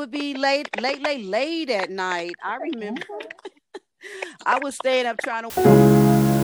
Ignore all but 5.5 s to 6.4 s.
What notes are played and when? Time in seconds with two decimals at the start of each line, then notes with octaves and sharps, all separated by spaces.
5.57 F#4
5.64 C#2 C#3 E3 G#3 G#4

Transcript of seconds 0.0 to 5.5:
would be late, late, late, late at night. I remember. I was staying up trying to